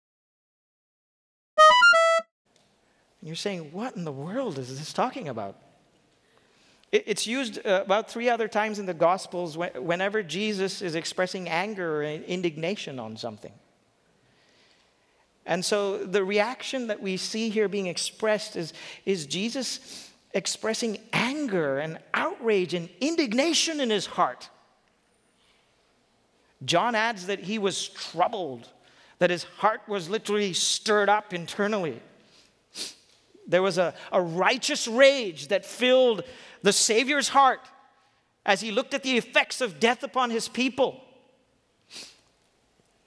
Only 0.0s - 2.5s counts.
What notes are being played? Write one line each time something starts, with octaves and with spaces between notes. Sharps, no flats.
D#5
B5
F6
E5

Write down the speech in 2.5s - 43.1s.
And you're saying, what in the world is this talking about? It's used uh, about three other times in the Gospels whenever Jesus is expressing anger or indignation on something. And so the reaction that we see here being expressed is, is Jesus expressing anger and outrage and indignation in his heart. John adds that he was troubled, that his heart was literally stirred up internally. There was a, a righteous rage that filled the Savior's heart as he looked at the effects of death upon his people.